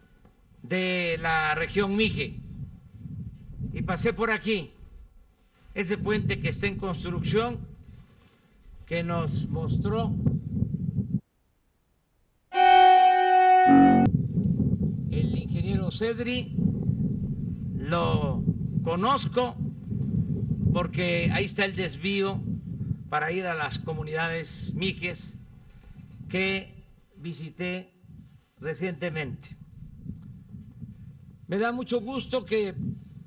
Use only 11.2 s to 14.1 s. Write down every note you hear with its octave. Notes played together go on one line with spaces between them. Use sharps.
F#4 G5
F#4
F#1